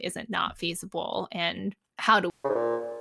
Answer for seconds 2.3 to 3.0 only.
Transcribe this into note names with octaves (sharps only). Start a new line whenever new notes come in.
C#3
G#2
A#2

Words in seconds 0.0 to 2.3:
is it not feasible and how do